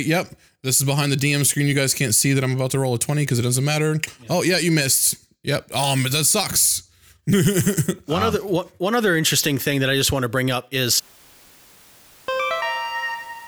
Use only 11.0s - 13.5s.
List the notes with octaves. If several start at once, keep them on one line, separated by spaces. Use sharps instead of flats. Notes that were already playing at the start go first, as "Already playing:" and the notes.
C5
D6
E5
A#5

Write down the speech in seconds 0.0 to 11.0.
Yep. This is behind the DM screen. You guys can't see that I'm about to roll a twenty because it doesn't matter. Oh yeah, you missed. Yep. Um, that sucks. One other one, one other interesting thing that I just want to bring up is